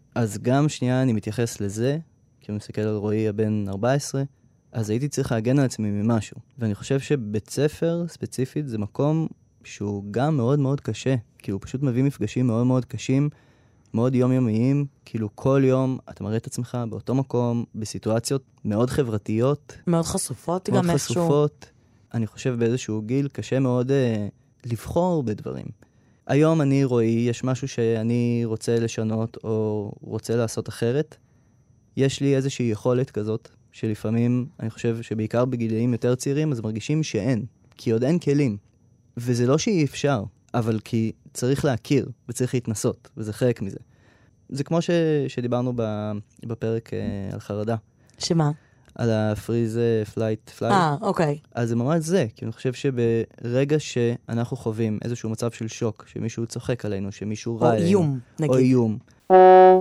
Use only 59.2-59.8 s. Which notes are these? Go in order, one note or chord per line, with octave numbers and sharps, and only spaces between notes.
F#3